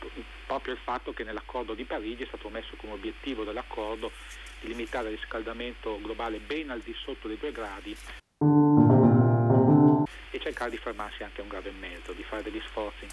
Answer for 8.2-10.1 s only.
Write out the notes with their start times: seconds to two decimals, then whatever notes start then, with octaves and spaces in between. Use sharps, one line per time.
8.41 D3
8.77 A#2
8.90 C3
9.03 A#2
9.50 C3
9.68 D3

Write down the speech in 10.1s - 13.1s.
e cercare di fermarsi anche a un grado e mezzo, di fare degli sforzi in